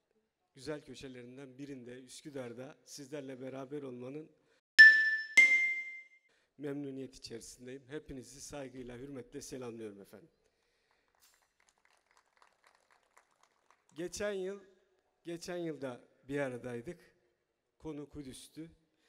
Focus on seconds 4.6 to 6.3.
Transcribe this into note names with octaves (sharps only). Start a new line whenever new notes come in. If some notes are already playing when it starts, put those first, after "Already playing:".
A6
C7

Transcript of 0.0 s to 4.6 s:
güzel köşelerinden birinde Üsküdar'da sizlerle beraber olmanın